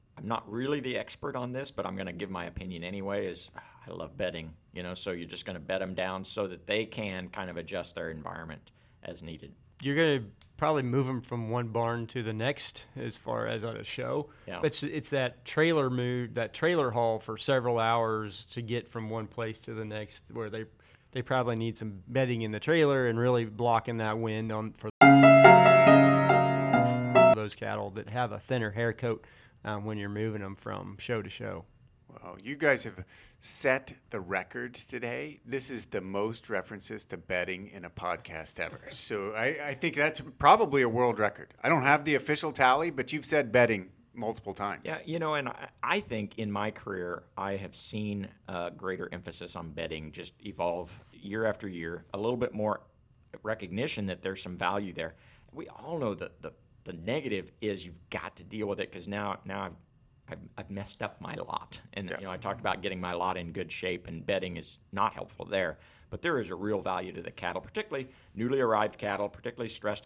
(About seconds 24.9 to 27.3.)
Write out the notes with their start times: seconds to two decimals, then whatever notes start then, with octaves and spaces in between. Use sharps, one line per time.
25.01 C#3 F5
25.23 E5
25.44 F#3 F5
25.66 E5
25.86 C#3 D#5
26.29 F#3 F5
26.73 B2 F5
27.15 F#3 E5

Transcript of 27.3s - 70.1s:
those cattle that have a thinner hair coat um, when you're moving them from show to show. Well, you guys have set the record today. This is the most references to betting in a podcast ever. So I, I, think that's probably a world record. I don't have the official tally, but you've said betting multiple times. Yeah, you know, and I, I think in my career, I have seen a greater emphasis on betting just evolve year after year, a little bit more recognition that there's some value there. We all know that the, the negative is you've got to deal with it because now, now I've I've, I've messed up my lot. And you know, I talked about getting my lot in good shape, and bedding is not helpful there. But there is a real value to the cattle, particularly newly arrived cattle, particularly stressed